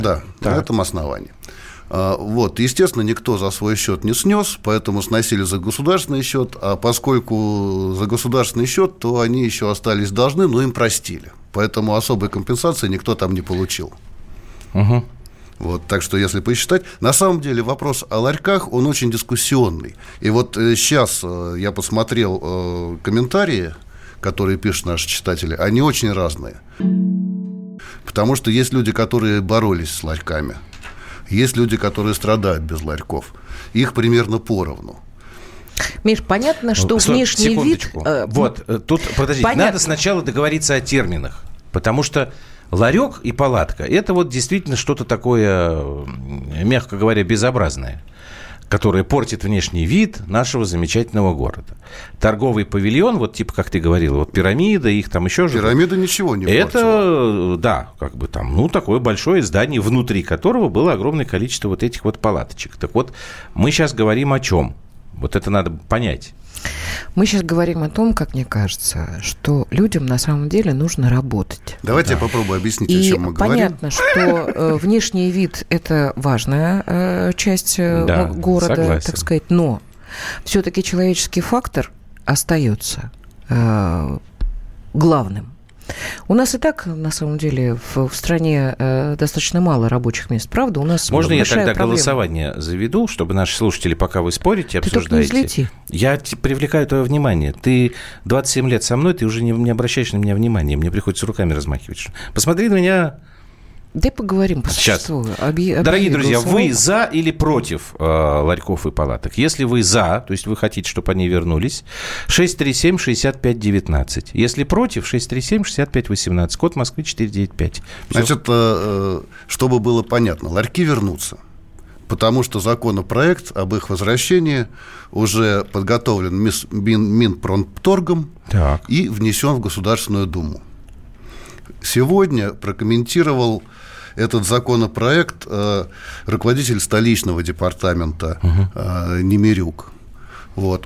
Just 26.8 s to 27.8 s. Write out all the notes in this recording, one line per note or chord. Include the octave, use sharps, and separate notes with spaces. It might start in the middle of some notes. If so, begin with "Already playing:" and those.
Already playing: E3 F#3 A3 E4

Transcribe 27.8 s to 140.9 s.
Потому что есть люди, которые боролись с ларьками, есть люди, которые страдают без ларьков. Их примерно поровну. Миш, понятно, что Стоп, внешний секундочку. вид... Э, вот, э, тут, подождите, понятно. надо сначала договориться о терминах, потому что ларек и палатка– это вот действительно что-то такое, мягко говоря, безобразное которая портит внешний вид нашего замечательного города. Торговый павильон, вот типа, как ты говорил, вот пирамида, их там еще же. Пирамида ничего не Это, портила. да, как бы там, ну, такое большое здание, внутри которого было огромное количество вот этих вот палаточек. Так вот, мы сейчас говорим о чем? Вот это надо понять. Мы сейчас говорим о том, как мне кажется, что людям на самом деле нужно работать. Давайте да. я попробую объяснить, И о чем мы говорим. понятно, что э, внешний вид– это важная э, часть э, да, города, согласен. так сказать, но все-таки человеческий фактор остается главным. У нас и так, на самом деле, в, в стране э, достаточно мало рабочих мест, правда? У нас Можно я тогда проблема. голосование заведу, чтобы наши слушатели, пока вы спорите, обсуждаете... Ты не я привлекаю твое внимание. Ты 27 лет со мной, ты уже не, не обращаешь на меня внимания. Мне приходится руками размахивать. Посмотри на меня Дай поговорим по Сейчас. Объ... Дорогие друзья, вы за или против э, ларьков и палаток? Если вы за, то есть вы хотите, чтобы они вернулись, 637-6519. Если против, 637-6518. Код Москвы 495. Все. Значит, э, э, чтобы было понятно, ларьки вернутся. Потому что законопроект об их возвращении уже подготовлен Минпромторгом так. и внесен в Государственную Думу. Сегодня прокомментировал этот законопроект э, руководитель столичного департамента угу. Немирюк. Вот.